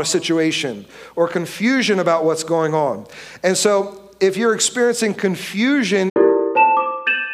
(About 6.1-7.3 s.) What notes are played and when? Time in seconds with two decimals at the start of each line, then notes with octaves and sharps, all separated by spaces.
6.16 E4 F4 G4 A4 A#4 D5
6.55 C5 A5 E7
6.77 D6
7.07 G6 A6 D#7 E7 F#7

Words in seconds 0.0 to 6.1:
a situation or confusion about what's going on. And so, if you're experiencing confusion